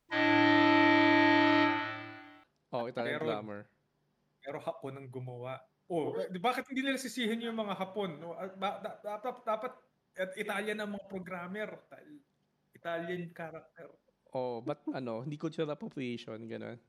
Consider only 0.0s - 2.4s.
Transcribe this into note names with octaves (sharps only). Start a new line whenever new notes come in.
A2 D4 E4 D#5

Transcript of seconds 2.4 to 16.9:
Oh, Italian Pero- glamour. Pero Hapon ang gumawa. Oh, di bakit hindi nila sisihin yung mga Hapon? No, ah, dapat dapat at Italian ang mga programmer. Ital- Italian character. Oh, but ano, hindi cultural appropriation, gano'n.